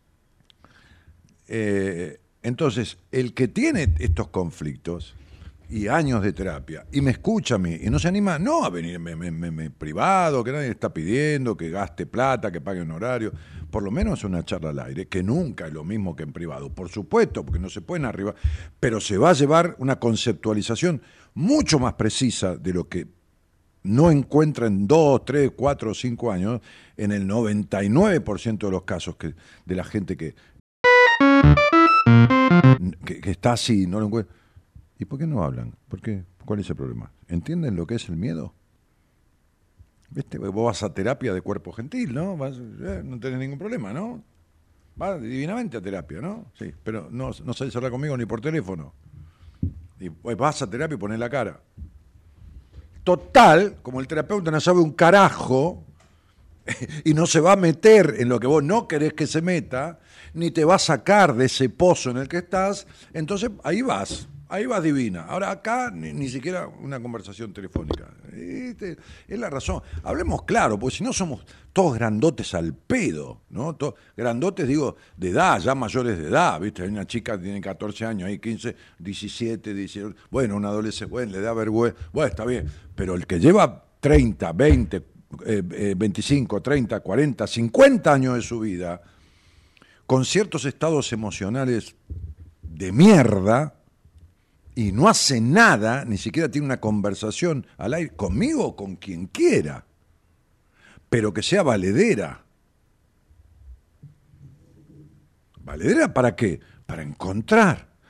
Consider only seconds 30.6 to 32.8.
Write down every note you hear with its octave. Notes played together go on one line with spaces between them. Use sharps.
B4
A#5
C#4
D2
D5
E4
E6
A#2
C4
F3
C3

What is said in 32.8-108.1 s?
que- que está así, no lo encuentra. ¿Y por qué no hablan? ¿Por qué? ¿Cuál es el problema? ¿Entienden lo que es el miedo? ¿Viste? Vos vas a terapia de cuerpo gentil, ¿no? Eh, no tenés ningún problema, ¿no? Vas divinamente a terapia, ¿no? Sí, pero no, no sabés hablar conmigo ni por teléfono. Y pues vas a terapia y pones la cara. Total, como el terapeuta no sabe un carajo y no se va a meter en lo que vos no querés que se meta, ni te va a sacar de ese pozo en el que estás, entonces ahí vas, ahí vas divina. Ahora acá ni, siquiera una conversación telefónica. Este, es la razón. Hablemos claro, porque si no somos todos grandotes al pedo, ¿no? Todos grandotes, digo, de edad, ya mayores de edad, ¿viste? Hay una chica que tiene 14 años, hay 15, 17, 18, bueno, un adolescente, bueno, le da vergüenza, bueno, está bien, pero el que lleva 30, 20, eh, eh, 25, 30, 40, 50 años de su vida, con ciertos estados emocionales de mierda, y no hace nada, ni siquiera tiene una conversación al aire conmigo o con quien quiera, pero que sea valedera. ¿Valedera para qué? Para encontrar,